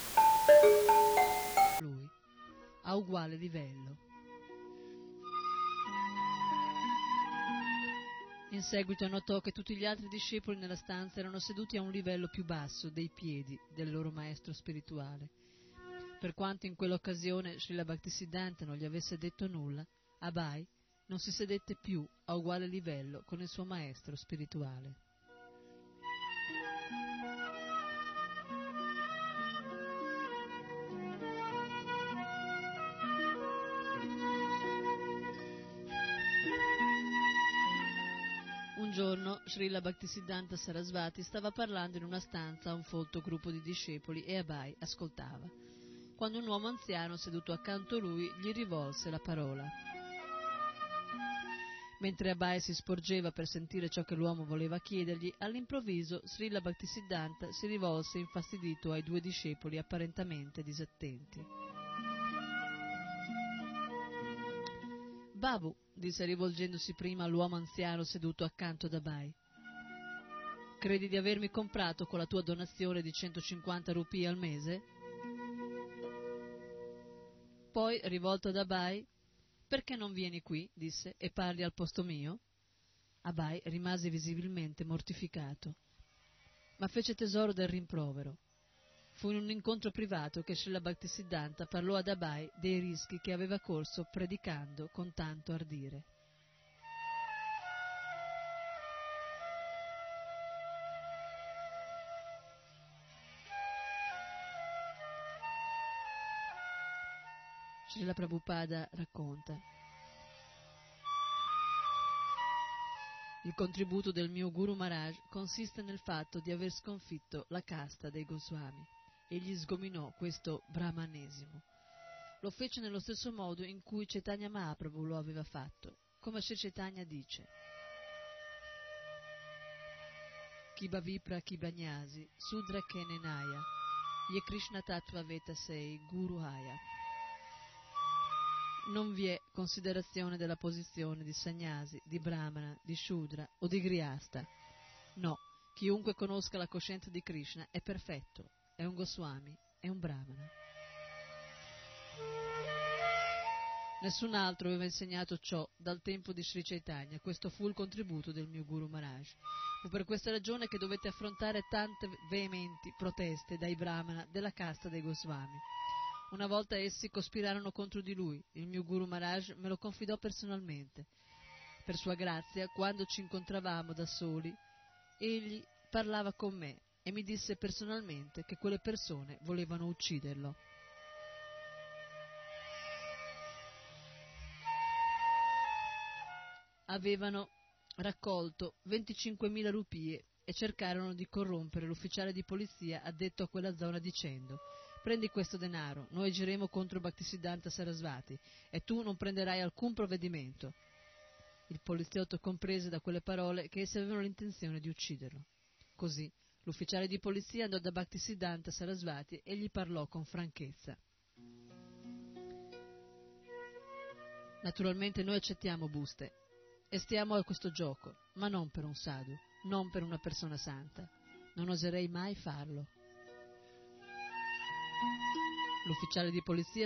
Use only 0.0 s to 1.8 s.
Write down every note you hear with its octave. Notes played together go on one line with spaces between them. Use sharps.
A5
D5
G#4
A5
F#5
G5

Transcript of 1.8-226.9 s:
lui, a uguale livello. In seguito notò che tutti gli altri discepoli nella stanza erano seduti a un livello più basso dei piedi del loro maestro spirituale. Per quanto in quell'occasione Srila Bhaktisiddhanta non gli avesse detto nulla, Abai non si sedette più a uguale livello con il suo maestro spirituale. giorno Srila Bhaktisiddhanta Sarasvati stava parlando in una stanza a un folto gruppo di discepoli e Abai ascoltava, quando un uomo anziano seduto accanto a lui gli rivolse la parola. Mentre Abai si sporgeva per sentire ciò che l'uomo voleva chiedergli, all'improvviso Srila Bhaktisiddhanta si rivolse infastidito ai due discepoli apparentemente disattenti. Babu, disse rivolgendosi prima all'uomo anziano seduto accanto ad Abai. Credi di avermi comprato con la tua donazione di 150 rupie al mese? Poi, rivolto ad Abai, perché non vieni qui, disse, e parli al posto mio? Abai rimase visibilmente mortificato, ma fece tesoro del rimprovero. Fu in un incontro privato che Srila Bhaktisiddhanta parlò ad Abai dei rischi che aveva corso predicando con tanto ardire. Srila Prabhupada racconta Il contributo del mio Guru Maharaj consiste nel fatto di aver sconfitto la casta dei Goswami egli sgominò questo brahmanesimo. Lo fece nello stesso modo in cui Chaitanya Mahaprabhu lo aveva fatto, come Sri Chaitanya dice. Kiba Vipra Kibanyasi, Sudra Kenenaya, Ye Krishna Tattva Veta Sei, Guru Haya. Non vi è considerazione della posizione di Sagnasi, di Brahmana, di Shudra o di Griasta. No, chiunque conosca la coscienza di Krishna è perfetto, è un Goswami, è un Brahmana. Nessun altro aveva insegnato ciò dal tempo di Sri Chaitanya, questo fu il contributo del mio Guru Maharaj. Fu per questa ragione che dovette affrontare tante veementi proteste dai Brahmana della casta dei Goswami. Una volta essi cospirarono contro di lui, il mio Guru Maharaj me lo confidò personalmente. Per sua grazia, quando ci incontravamo da soli, egli parlava con me e mi disse personalmente che quelle persone volevano ucciderlo. Avevano raccolto 25.000 rupie e cercarono di corrompere l'ufficiale di polizia addetto a quella zona dicendo prendi questo denaro, noi agiremo contro Bhaktisiddhanta Sarasvati e tu non prenderai alcun provvedimento. Il poliziotto comprese da quelle parole che essi avevano l'intenzione di ucciderlo. Così L'ufficiale di polizia andò da Bhaktisiddhanta Sarasvati e gli parlò con franchezza. Naturalmente noi accettiamo buste e stiamo a questo gioco, ma non per un sadhu, non per una persona santa. Non oserei mai farlo. L'ufficiale di polizia